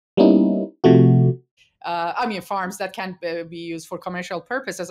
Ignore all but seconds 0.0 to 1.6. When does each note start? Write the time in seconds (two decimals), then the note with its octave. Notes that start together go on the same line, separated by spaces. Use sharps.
0.17 G3 A#3 B3 C#4 D#4 E4
0.84 C3 F3 A3 F#4